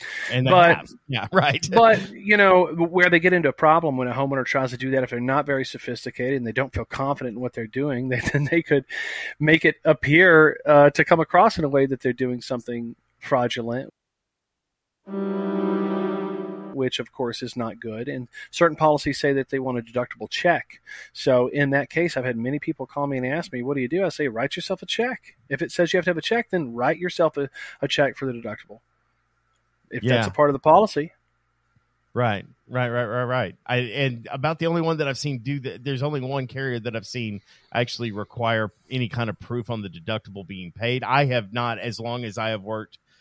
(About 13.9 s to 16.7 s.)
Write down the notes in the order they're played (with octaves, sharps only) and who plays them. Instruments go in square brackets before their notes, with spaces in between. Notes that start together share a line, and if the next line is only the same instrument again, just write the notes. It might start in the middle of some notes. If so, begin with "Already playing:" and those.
[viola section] E3 F#3 G3 D#4 E4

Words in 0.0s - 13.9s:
and they but- have. yeah, right. but you know where they get into a problem when a homeowner tries to do that if they're not very sophisticated and they don't feel confident in what they're doing they, then they could make it appear uh, to come across in a way that they're doing something fraudulent